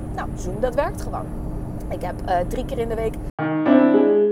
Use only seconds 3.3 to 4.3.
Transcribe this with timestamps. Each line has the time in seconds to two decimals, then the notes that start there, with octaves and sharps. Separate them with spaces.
3.39 D#3
3.66 C4 D4 E4
3.93 G#3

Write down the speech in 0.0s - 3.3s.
Nou, Zoom dat werkt gewoon. Ik heb uh, drie keer in de week